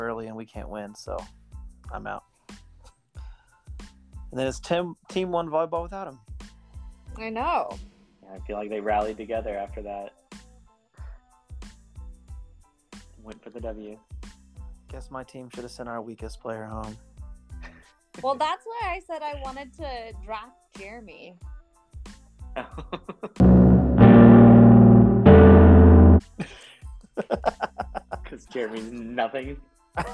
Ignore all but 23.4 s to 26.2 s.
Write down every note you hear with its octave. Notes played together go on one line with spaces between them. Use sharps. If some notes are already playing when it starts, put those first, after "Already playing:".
Already playing: C#2 B2 F#3
A#1 A#2 G3
E2 D3 G3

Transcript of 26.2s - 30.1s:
Because Jeremy's nothing.